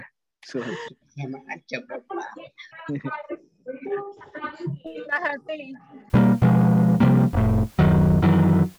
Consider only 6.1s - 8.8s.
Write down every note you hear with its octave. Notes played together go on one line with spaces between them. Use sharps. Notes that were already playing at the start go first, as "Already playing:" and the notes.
B2 G3 A3 A#3
B2 F3 G#3
C3 F3 G3 A#3
F1 A2
D1 F#2 D#3 F#3
F#2 D#3 E3 F#3